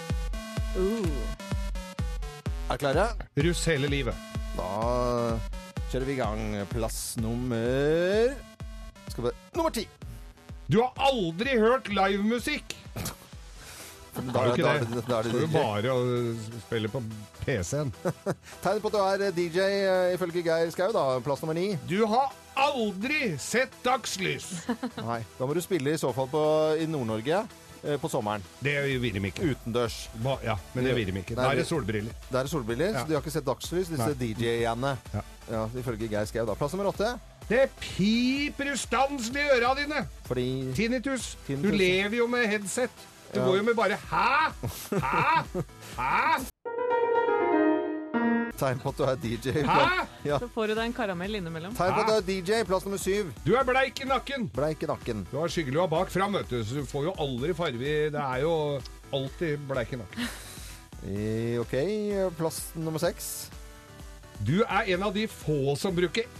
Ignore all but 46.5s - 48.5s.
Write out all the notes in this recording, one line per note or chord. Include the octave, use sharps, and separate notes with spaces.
A#4
B4
A#4
A#4
A#4
G#4
F4
D#4
A#3